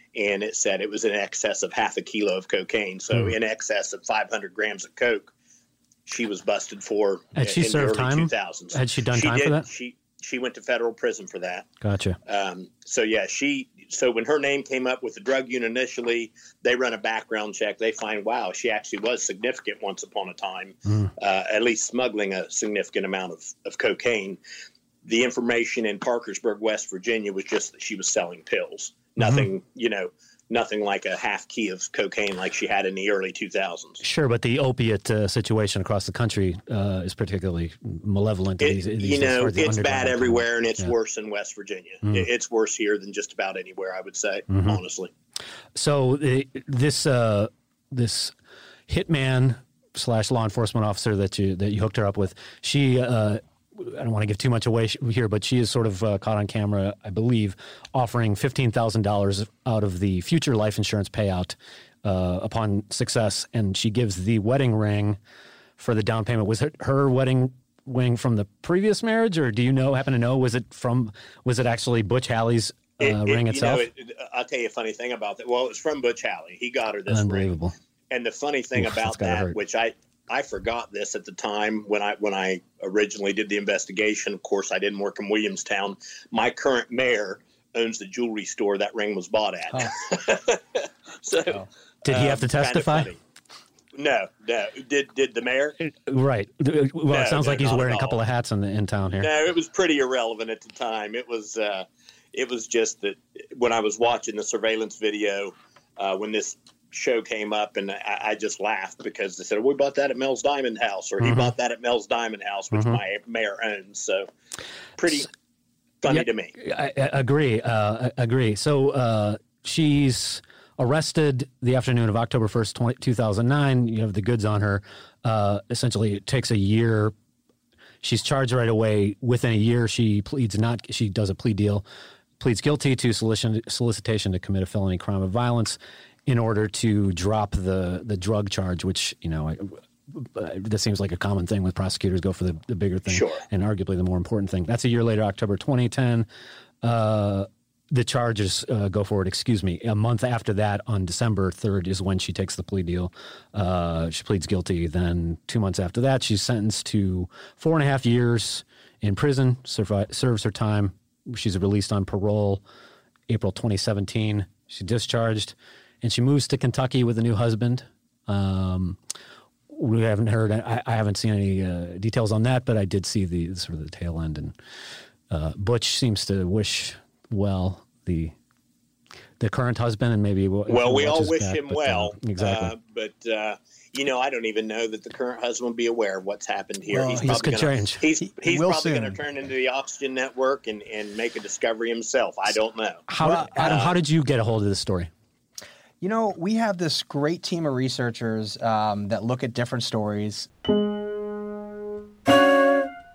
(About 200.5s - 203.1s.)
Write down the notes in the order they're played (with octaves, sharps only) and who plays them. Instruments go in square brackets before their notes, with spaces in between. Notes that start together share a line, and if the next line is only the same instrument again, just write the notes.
[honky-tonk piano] G#3 F#7
[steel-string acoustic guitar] C#4 D4 F#4 [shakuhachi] C#5 [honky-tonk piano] F5 F#6 F7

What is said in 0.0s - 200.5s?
And it said it was in excess of half a kilo of cocaine. So, Hmm. in excess of 500 grams of coke, she was busted for Had she in the served early time? 2000s. Had she done she time for that? She she went to federal prison for that. Gotcha. Um, so yeah, she. So when her name came up with the drug unit initially, they run a background check. They find wow, she actually was significant once upon a time, Mm. uh, at least smuggling a significant amount of, of cocaine. The information in Parkersburg, West Virginia, was just that she was selling pills. Nothing, you know, nothing like a half key of cocaine like she had in the early 2000s. Sure, but the opiate uh, situation across the country uh, is particularly malevolent. It- these, these you know, it's bad everywhere, and it's Yeah. worse in West Virginia. Mm. It- It's worse here than just about anywhere, I would say, Mhm. honestly. So uh, this uh, this hitman slash law enforcement officer that you that you hooked her up with, she. I don't want to give too much away here, but she is sort of uh, caught on camera, I believe, offering fifteen thousand dollars out of the future life insurance payout uh, upon success, and she gives the wedding ring for the down payment. Was it her wedding ring from the previous marriage, or do you know? Happen to know? Was it from? Was it actually Butch Halley's uh, It- it- ring you itself? know, it- I'll tell you a funny thing about that. Well, it's from Butch Halley. He got her this ring. Unbelievable. And the funny thing Oof, about that, hurt. which I I forgot this at the time when I when I originally did the investigation. Of course, I didn't work in Williamstown. My current mayor owns the jewelry store that ring was bought at. so Oh. Did he have to um, testify? No, no. Did did the mayor? Right. Well, it sounds no, like he's wearing a couple of hats in the, in town here. No, it was pretty irrelevant at the time. It was uh, it was just that when I was watching the surveillance video uh, when this show came up, and I, I just laughed because they said we bought that at Mel's Diamond House, or he Mhm. bought that at Mel's Diamond House, which Mhm. my mayor owns. So pretty S- funny Yeah, to me. I, I agree. Uh, I agree. So uh, she's arrested the afternoon of October 1st, 20, 2009. You have the goods on her. Uh, essentially, it takes a year. She's charged right away. Within a year, she pleads not, she does a plea deal, pleads guilty to solicit, solicitation to commit a felony crime of violence in order to drop the, the drug charge, which, you know, I- uh, this seems like a common thing with prosecutors go for the, the bigger thing Sure. and arguably the more important thing. That's a year later, October 2010. Uh, the charges uh, go forward. Excuse me. A month after that, on December 3rd, is when she takes the plea deal. Uh, she pleads guilty. Then two months after that, she's sentenced to four and a half years in prison. Survi- serves her time. She's released on parole. April 2017, she's discharged, and she moves to Kentucky with a new husband. Um, we haven't heard. I, I haven't seen any uh, details on that, but I did see the sort of the tail end. And uh, Butch seems to wish well the the current husband, and maybe Well, we all wish back, him but, uh, well. exactly. Uh, but uh, you know, I don't even know that the current husband will be aware of what's happened here. Well, he's he's probably gonna, change. He's He- he's will probably going to turn into the Oxygen Network and and make a discovery himself. I don't know. how, Well, Adam, uh, how did you get a hold of this story? You know, we have this great team of researchers um, that look at different stories